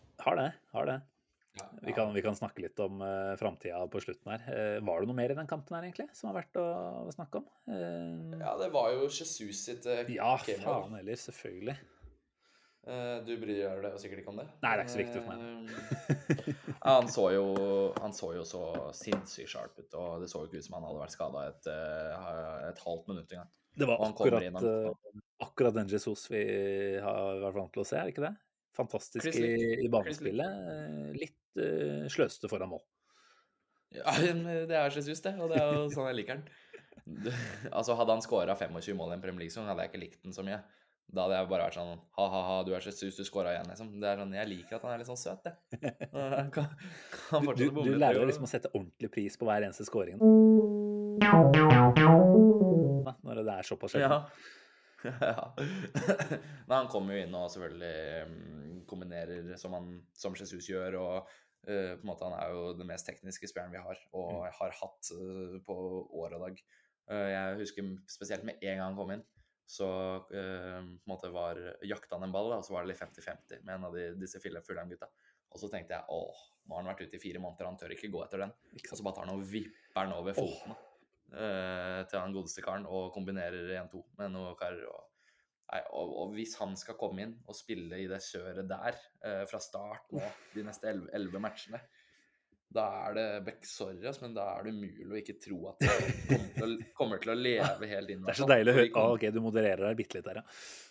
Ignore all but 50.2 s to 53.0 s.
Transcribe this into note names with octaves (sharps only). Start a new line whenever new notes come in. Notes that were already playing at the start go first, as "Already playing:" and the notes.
Already playing: A3
G#3
G#3
E3
C#3
D#3
B2
D#3
E3
F#3
A3
G#3
F#3
E3
C#3